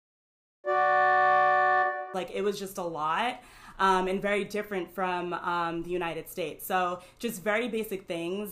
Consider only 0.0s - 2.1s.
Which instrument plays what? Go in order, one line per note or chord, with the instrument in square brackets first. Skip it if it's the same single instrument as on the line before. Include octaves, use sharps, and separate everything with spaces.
[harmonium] F#4 D5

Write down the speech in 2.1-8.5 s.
Like it was just a lot. Um, and very different from um, the United States. So, just very basic things.